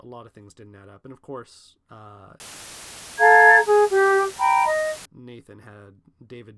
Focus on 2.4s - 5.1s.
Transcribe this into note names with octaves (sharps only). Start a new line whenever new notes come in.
A4 F5 A#5 G#6
G#4
G4
G5 A#5 B5
D#5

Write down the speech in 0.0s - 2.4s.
A lot of things didn't add up, and of course, uh,